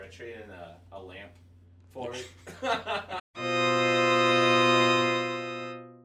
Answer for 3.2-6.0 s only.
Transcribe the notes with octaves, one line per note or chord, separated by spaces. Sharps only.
B2 F4 C5 D#5 D#6 E6